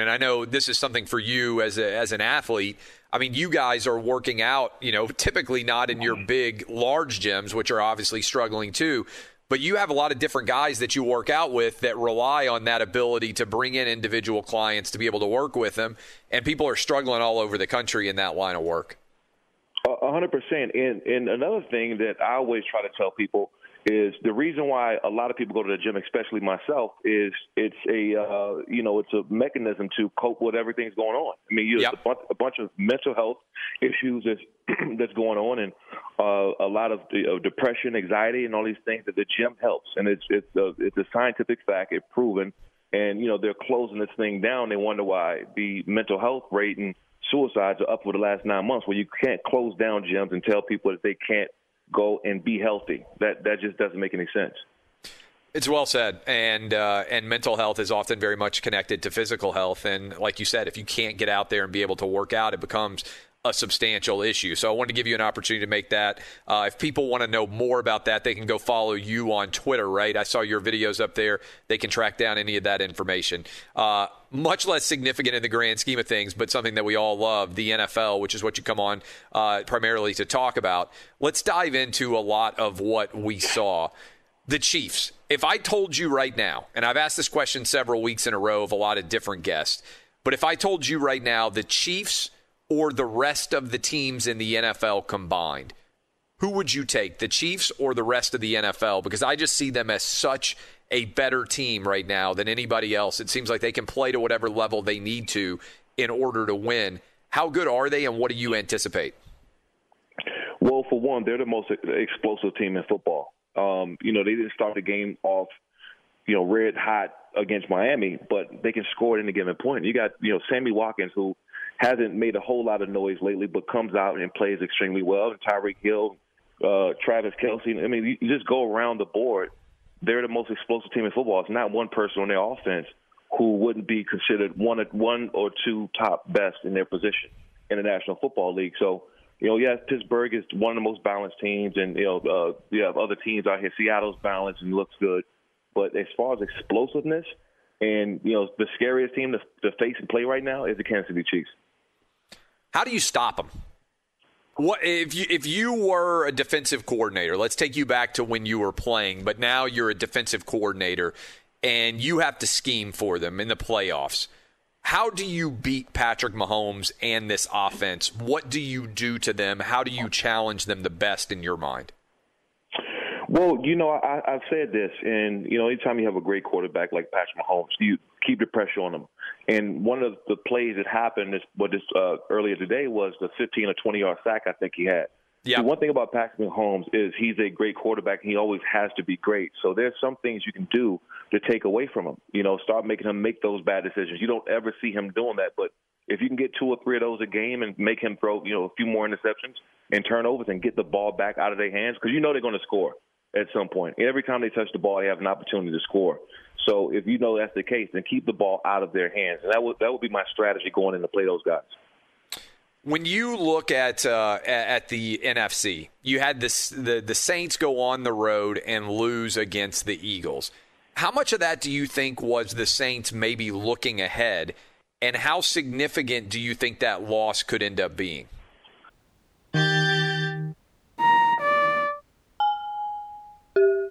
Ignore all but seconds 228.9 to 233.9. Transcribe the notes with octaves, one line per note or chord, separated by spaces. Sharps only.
D#3 G4 G6 A6
A#5
D5
G#5
G4